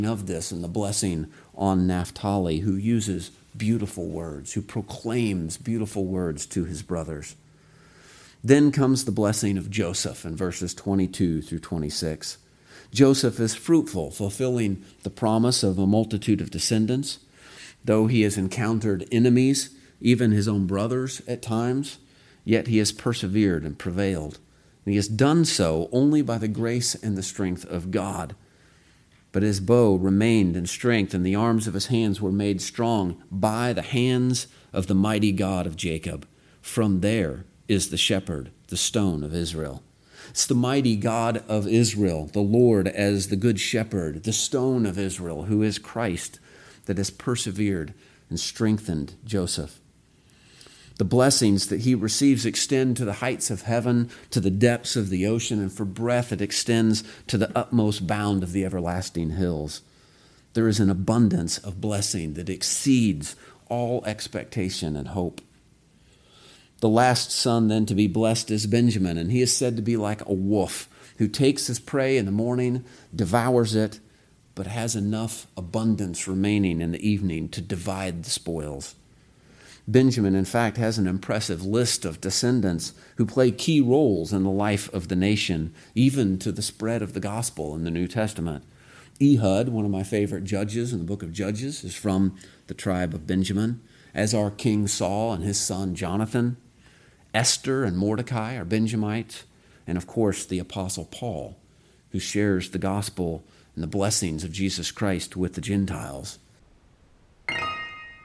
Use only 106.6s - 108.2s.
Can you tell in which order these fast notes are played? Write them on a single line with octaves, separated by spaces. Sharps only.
C7 F7 A#6 D#7 D#6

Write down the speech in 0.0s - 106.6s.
of this in the blessing on Naphtali, who uses beautiful words, who proclaims beautiful words to his brothers. Then comes the blessing of Joseph in verses 22 through 26. Joseph is fruitful, fulfilling the promise of a multitude of descendants. Though he has encountered enemies, even his own brothers at times, yet he has persevered and prevailed. And he has done so only by the grace and the strength of God but his bow remained in strength, and the arms of his hands were made strong by the hands of the mighty God of Jacob. From there is the shepherd, the stone of Israel. It's the mighty God of Israel, the Lord as the good shepherd, the stone of Israel, who is Christ, that has persevered and strengthened Joseph. The blessings that he receives extend to the heights of heaven, to the depths of the ocean, and for breath it extends to the utmost bound of the everlasting hills. There is an abundance of blessing that exceeds all expectation and hope. The last son then to be blessed is Benjamin, and he is said to be like a wolf who takes his prey in the morning, devours it, but has enough abundance remaining in the evening to divide the spoils. Benjamin, in fact, has an impressive list of descendants who play key roles in the life of the nation, even to the spread of the gospel in the New Testament. Ehud, one of my favorite judges in the book of Judges, is from the tribe of Benjamin, as are King Saul and his son Jonathan. Esther and Mordecai are Benjamites, and of course, the Apostle Paul, who shares the gospel and the blessings of Jesus Christ with the Gentiles,